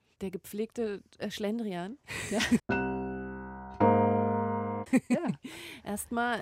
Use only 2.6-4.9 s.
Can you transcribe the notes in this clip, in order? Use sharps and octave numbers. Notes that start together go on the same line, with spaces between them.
C2 F#6 E7
G#2 A#3 D#4